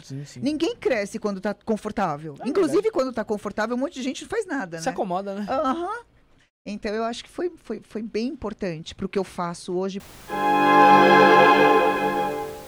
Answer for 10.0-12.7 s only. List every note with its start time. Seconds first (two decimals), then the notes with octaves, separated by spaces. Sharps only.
10.30 D3 G3 F4 A4 C5 G#5